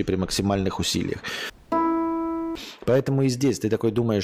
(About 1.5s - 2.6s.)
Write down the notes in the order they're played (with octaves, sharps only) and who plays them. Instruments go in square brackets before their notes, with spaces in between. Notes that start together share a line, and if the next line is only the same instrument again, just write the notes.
[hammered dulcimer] E4